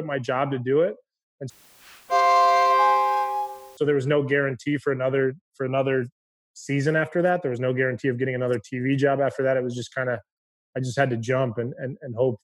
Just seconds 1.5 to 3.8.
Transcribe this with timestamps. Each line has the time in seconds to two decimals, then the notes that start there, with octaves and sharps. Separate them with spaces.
2.11 G4 C5 F5
2.78 G#5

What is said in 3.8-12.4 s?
so there was no guarantee for another for another season after that. There was no guarantee of getting another tv job after that. It was just kind of i just had to jump and, and and hope